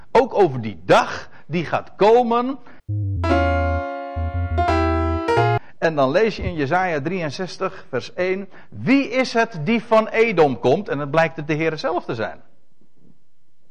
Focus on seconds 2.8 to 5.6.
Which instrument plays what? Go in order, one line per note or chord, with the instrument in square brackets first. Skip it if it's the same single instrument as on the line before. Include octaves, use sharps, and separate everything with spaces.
[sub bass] G#2
G2
F2
[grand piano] E4
[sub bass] E2 [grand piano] C#4 F4
[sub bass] E2
F2
E2
[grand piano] F4
[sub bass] E2 [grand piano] E4 G4
[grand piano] A#4
[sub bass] A#2 [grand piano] F4 G#4